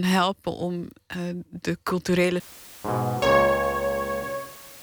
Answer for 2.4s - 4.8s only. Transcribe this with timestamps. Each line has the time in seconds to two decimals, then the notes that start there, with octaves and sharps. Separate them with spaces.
2.85 G#2 B2
3.22 C#2 A#2 C#5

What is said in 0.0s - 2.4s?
helpen om uh, de culturele